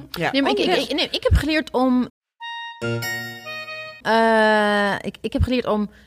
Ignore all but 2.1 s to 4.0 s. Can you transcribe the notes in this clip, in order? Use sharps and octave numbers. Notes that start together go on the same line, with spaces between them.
A#5
A#2 F5
F#5 A#5 A#6
D#5
D#5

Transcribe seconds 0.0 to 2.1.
ja. Nee, maar ik, ik, ik, nee, ik heb geleerd om...